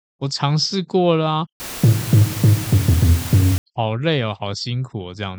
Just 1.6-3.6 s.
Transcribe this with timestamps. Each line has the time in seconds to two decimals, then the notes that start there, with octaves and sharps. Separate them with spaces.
1.83 A2
2.13 G#2
2.44 G#2
2.72 F#2
2.88 E2
3.02 E2
3.33 F#2